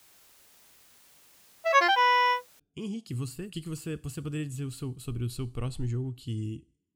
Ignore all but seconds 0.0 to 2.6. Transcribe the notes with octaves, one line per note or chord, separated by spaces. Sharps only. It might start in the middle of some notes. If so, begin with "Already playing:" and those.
E5
C#5
F4
G5
B4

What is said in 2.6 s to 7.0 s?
Henrique, você, o que, que você, você poderia dizer o seu, sobre o seu próximo jogo que